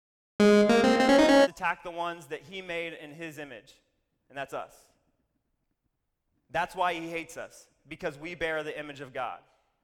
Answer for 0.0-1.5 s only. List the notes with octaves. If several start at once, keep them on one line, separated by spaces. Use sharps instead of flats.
G#3
A#3
C4
C4
C#4
D#4
C#4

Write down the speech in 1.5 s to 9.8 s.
attack the ones that he made in his image, and that's us. That's why he hates us, because we bear the image of God.